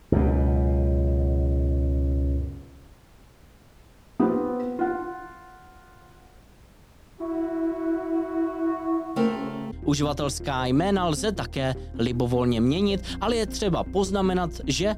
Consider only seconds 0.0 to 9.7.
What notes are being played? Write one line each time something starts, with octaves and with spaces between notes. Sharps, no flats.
C#2 F#2 B2
B3 C4 F4 G4 B4 C5
F4 F#5
E4 F#4
C#3 A3 C4 A#4